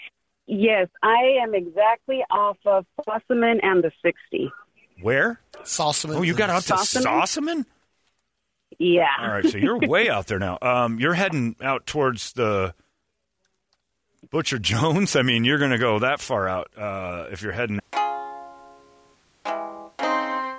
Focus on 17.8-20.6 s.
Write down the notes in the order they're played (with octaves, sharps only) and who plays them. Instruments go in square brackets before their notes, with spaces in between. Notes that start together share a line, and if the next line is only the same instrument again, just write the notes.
[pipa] C#3 F4 G#4
E3 G3 G#3
[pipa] C#3 D#4 [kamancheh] C4 C5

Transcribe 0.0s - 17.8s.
Yes, I am exactly off of Fossaman and the 60. Where? Salsaman. Oh, you got out to Sossaman? Sossaman? Yeah. All right, so you're way out there now. Um, you're heading out towards the Butcher Jones. I mean, you're going to go that far out uh, if you're heading.